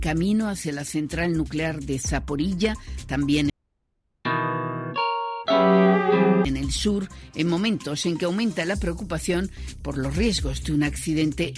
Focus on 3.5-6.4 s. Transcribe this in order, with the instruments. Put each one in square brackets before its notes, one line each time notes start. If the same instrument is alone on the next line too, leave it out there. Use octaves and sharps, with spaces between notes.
[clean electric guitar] B2 D#3 E3
A#4 C#5
[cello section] F#3 G4 G#4 [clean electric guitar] B3 C#4 E5
[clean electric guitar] E3 G3 C4